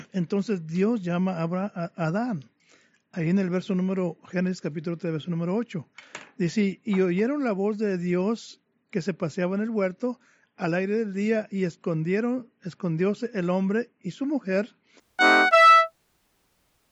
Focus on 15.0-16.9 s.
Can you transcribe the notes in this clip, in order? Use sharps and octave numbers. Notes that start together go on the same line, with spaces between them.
A3 C4 D#4 G4 F#5
E5